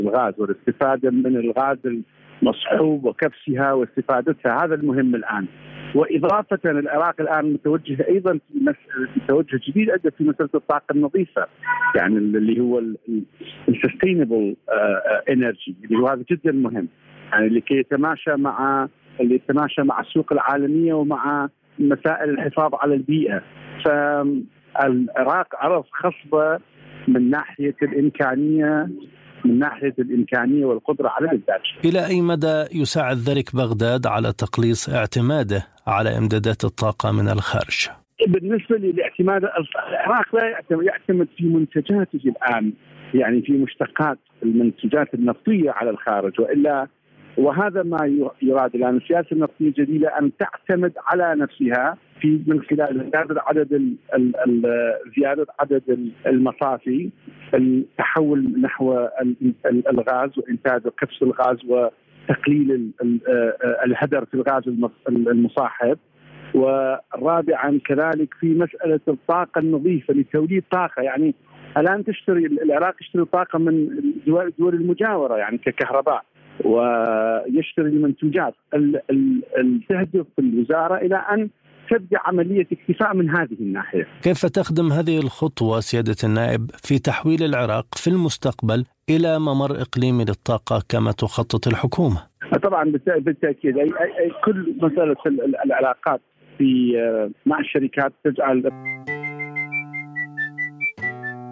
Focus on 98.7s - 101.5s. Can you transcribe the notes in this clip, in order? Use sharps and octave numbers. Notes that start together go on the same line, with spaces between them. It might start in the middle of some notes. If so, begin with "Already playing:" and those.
Already playing: C3
C7
D3 B6
C7
C7
C7
D7
C7
B6
A6
B6
D7
A2
B2 B6
A6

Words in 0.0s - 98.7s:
الغاز والإستفادة من الغاز المصحوب وكبسها واستفادتها هذا المهم الآن. وإضافة العراق الآن متوجه أيضا في توجه جديد ادى في مسألة الطاقة النظيفة يعني اللي هو ال sustainable energy اللي هو هذا جدا مهم. يعني لكي يتماشى مع اللي يتماشى مع السوق العالمية ومع مسائل الحفاظ على البيئة. فالعراق عرض خصبة من ناحية الإمكانية من ناحية الإمكانية والقدرة على الإنتاج. إلى أي مدى يساعد ذلك بغداد على تقليص اعتماده على إمدادات الطاقة من الخارج؟ بالنسبة لاعتماد العراق لا يعتمد في منتجاته الآن يعني في مشتقات المنتجات النفطية على الخارج وإلا وهذا ما يراد الآن. السياسة النفطية الجديدة أن تعتمد على نفسها في من خلال زيادة عدد زيادة عدد المصافي التحول نحو الغاز وإنتاج كبس الغاز وتقليل الهدر في الغاز المصاحب. ورابعا كذلك في مسألة الطاقة النظيفة لتوليد طاقة. يعني الآن تشتري العراق يشتري طاقة من الدول المجاورة يعني ككهرباء. ويشتري المنتوجات تهدف الوزارة إلى أن تبدأ عملية اكتفاء من هذه الناحية. كيف تخدم هذه الخطوة سيادة النائب في تحويل العراق في المستقبل إلى ممر اقليمي للطاقة كما تخطط الحكومة؟ طبعا بالتأكيد أي, أي كل مسألة العلاقات في مع الشركات تجعل